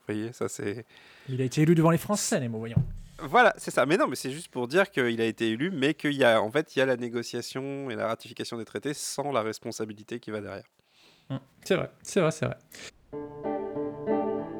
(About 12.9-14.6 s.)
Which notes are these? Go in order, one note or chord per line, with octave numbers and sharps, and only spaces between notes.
D3
A3 D4 G4
D3
A3 D4 G4
E3